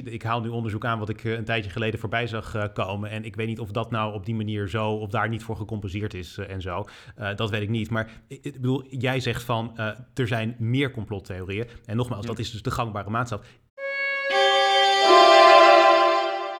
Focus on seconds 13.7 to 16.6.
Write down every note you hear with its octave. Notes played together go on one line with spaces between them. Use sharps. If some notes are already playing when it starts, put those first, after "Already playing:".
C#5
G4
F4 D5 E5